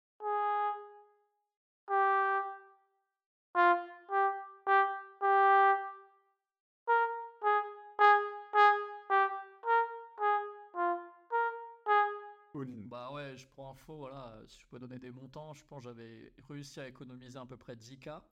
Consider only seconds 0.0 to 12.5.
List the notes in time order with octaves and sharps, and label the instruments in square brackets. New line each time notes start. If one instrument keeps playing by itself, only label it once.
[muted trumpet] G#4
G4
F4
G4
G4
G4
A#4
G#4
G#4
G#4
G4
A#4
G#4
F4
A#4
G#4